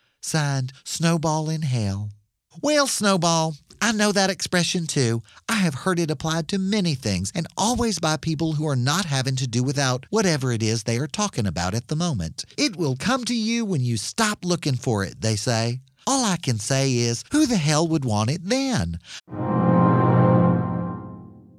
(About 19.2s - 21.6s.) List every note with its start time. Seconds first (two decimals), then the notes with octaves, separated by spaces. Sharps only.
19.31 F1 C2 G#2 B2 F3 C4